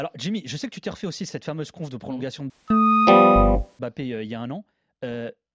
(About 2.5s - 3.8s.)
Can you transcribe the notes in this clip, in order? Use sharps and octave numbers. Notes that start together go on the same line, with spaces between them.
A3 D#6
F3 G3 B3
G1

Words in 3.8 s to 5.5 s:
Mbappé euh, il y a un an. Euh,